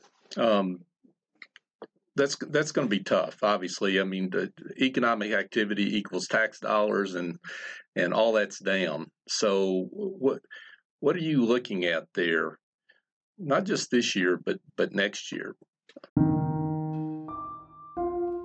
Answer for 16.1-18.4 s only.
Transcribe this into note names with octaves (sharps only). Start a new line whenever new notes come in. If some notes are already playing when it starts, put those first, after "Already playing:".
D#3
D6
F4